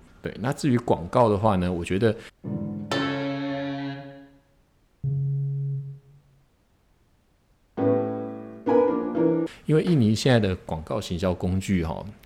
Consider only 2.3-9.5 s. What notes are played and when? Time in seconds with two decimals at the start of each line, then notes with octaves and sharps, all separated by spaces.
2.44 E2 G#2 D3 G3
2.91 C#3 C#4 A4 C#5
3.49 C#5 A6
5.04 C#3
7.77 A2 G3 B3 C#4
8.66 B3 D4 A#4 G#5 B5
8.87 F3 A#3 D4
9.15 E3 D4 A#4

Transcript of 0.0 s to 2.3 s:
对，那至于广告的话呢，我觉得，